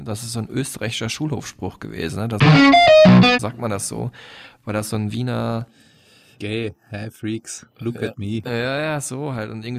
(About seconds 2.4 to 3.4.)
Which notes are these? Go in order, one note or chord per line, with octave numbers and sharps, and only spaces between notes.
D3 D#3
C#4
F5
D#5
B2 F#3
B3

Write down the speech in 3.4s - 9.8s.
sagt man das so, weil das so ein Wiener Gay, hi Freaks, look at me. Ja, ja, ja, so halt. Und irgendwie